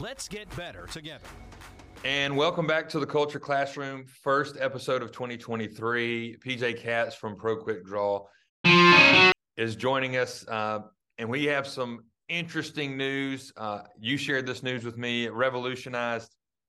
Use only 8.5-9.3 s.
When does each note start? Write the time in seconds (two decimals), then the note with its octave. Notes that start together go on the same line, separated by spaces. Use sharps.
8.65 F3
8.91 C#4 D#4
9.13 F#3